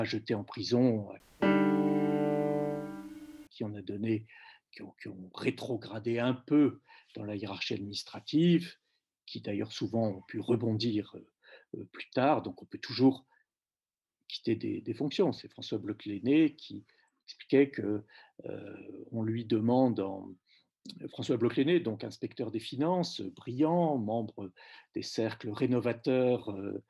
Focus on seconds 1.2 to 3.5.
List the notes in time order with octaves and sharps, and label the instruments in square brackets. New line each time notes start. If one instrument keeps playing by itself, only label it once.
[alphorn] D3 [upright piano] G3 [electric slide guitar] D4 D#4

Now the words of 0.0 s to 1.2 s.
jeté en prison, à